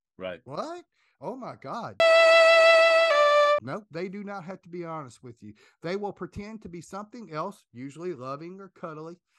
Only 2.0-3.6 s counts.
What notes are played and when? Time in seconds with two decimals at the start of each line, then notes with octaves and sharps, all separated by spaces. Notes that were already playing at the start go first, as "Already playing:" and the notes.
Already playing: E5
3.10 D5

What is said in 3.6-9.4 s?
Nope. They do not have to be honest with you. They will pretend to be something else, usually loving or cuddly.